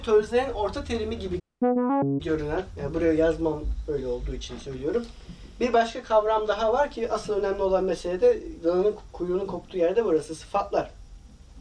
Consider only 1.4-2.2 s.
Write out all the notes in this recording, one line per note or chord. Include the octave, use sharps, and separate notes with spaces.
B3
B3
C#4
C#3